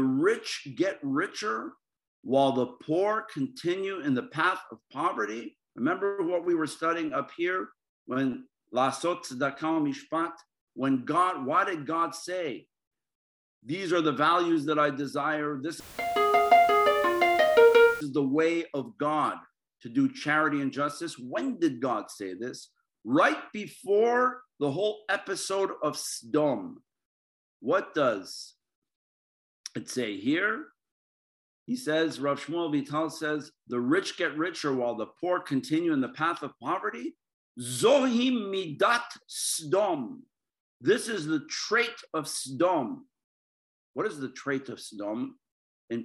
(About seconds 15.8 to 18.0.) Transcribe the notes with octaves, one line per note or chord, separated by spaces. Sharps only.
F5
G#4
F5
F5
G#4
D5
F4
F5
D#5
A#4
A#4